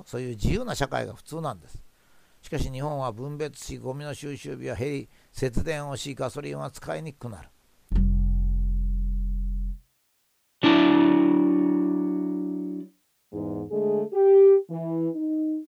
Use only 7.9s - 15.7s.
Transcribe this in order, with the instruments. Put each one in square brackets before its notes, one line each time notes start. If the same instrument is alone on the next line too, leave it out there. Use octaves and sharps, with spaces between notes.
[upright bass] F1 G3
[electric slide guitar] F#3 D4 E4 A5
[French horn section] E2 G#2
D3 G#3 A3 G#4
G4
E3
D#4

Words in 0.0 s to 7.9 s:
そういう自由な社会が普通なんです。しかし日本は分別し、ゴミの収集日は減り、節電をし、ガソリンは使いにくくなる。